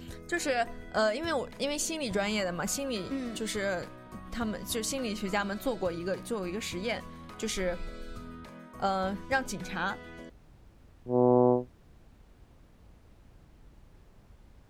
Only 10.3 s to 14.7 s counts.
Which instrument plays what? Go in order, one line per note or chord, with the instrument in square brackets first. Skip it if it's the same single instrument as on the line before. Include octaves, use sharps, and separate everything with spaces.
[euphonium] B2